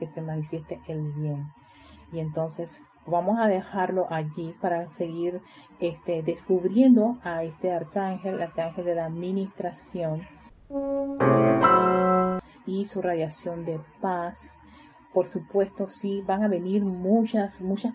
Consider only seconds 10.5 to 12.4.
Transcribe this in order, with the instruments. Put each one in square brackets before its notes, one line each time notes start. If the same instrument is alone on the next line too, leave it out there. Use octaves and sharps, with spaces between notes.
[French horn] C#4
[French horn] A2 [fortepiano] C3 C#4 G#4
[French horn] F#3 [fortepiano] C5 B5 E6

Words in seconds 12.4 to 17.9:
y su radiación de paz. Por supuesto, sí, van a venir muchas, muchas